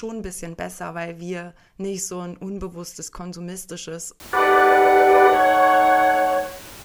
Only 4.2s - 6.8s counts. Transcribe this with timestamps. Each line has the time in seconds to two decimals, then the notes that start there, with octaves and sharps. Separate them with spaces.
4.33 A3 D#4 G4 B4 D5 F#5
5.33 C#5